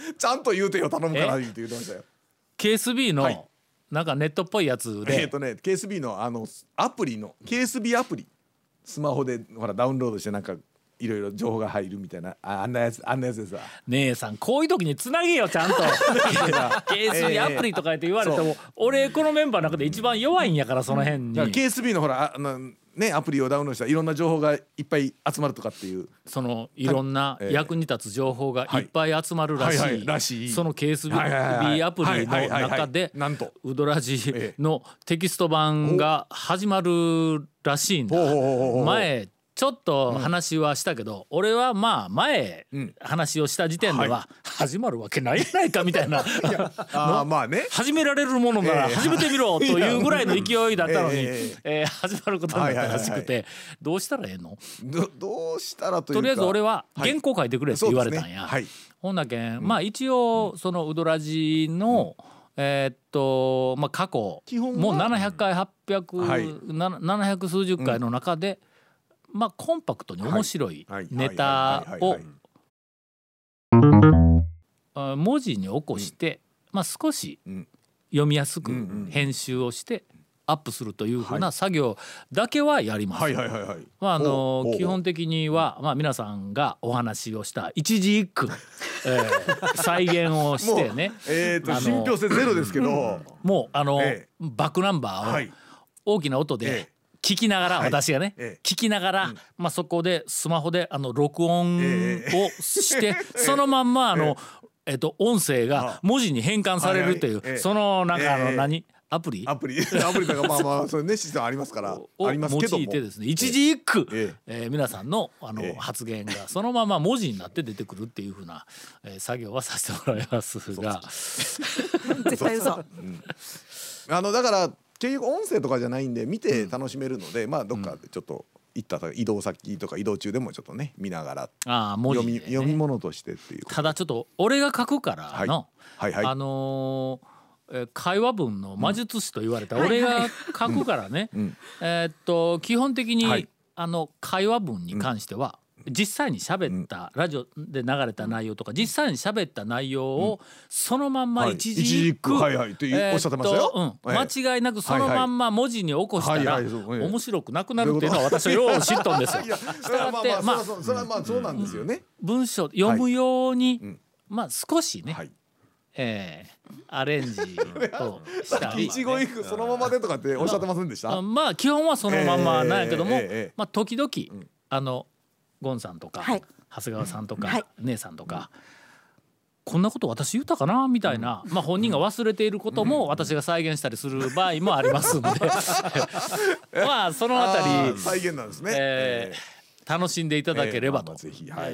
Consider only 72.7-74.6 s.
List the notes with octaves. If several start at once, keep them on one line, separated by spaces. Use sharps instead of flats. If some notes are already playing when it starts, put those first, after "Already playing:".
A#2
D3
G#2
D#3
E2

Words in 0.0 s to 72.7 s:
ちゃんと言うてよ頼むからえ？言うて言ってましたよ。KSB はい。の なんかネットっぽいやつえっ、でとね KSB のあの アプリの KSB アプリ スマホでほらダウンロードしてなんかいろいろ情報が入るみたいなああんなやつあんなやつですわ。姉さんこういう時につなげよちゃんと。KSB アプリとか言って言われても、俺このメンバーの中で一番弱いんやからその辺に、KSB のほらああのねアプリをダウンロードしたらいろんな情報がいっぱい集まるとかっていう。そのいろんなええ。役に立つ情報がいっぱい集まるらしい,、はい。はい。らしい。そのはい。はい。はい。KSB アプリの中でなんと。ウドラジのテキスト版が始まるらしいんだ。前ちょっと話はしたけど、俺はまあ前ん。話をした時点ではは始まるわけないじゃないかみたいな。ああ まあね。始められるものならええ。始めてみろというぐらいの勢いだったのに、え始まることになったらしくはいはいてどうしたらええの？どどうしたらというか。とりあえず俺ははい。原稿書いてくれって言われたんや。そうですね。はい。ほんだけんまあ一応そのウドラジの、えーっとまあ過去基本は？もう700回800、はい。な700数十回の中で、まあコンパクトに面白いはい。ネタを